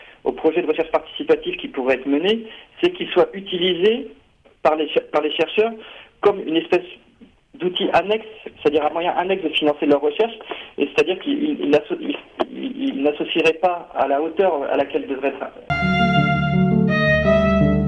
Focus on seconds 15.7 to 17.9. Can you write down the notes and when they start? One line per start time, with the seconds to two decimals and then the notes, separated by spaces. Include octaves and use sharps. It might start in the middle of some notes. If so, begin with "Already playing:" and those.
Already playing: D#2 D3 F5
15.82 F#3
16.00 A3
16.17 D3
16.36 D#2
16.53 F#3
16.72 A3
16.89 D3 D#5
17.07 D2
17.25 G3 E5
17.43 D2
17.61 D3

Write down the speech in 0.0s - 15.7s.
au projet de recherche participative qui pourrait être mené, c'est qu'il soit utilisé par les, par les chercheurs comme une espèce d'outil annexe, c'est-à-dire un moyen annexe de financer leur recherche, et c'est-à-dire qu'il n'associerait pas à la hauteur à laquelle être,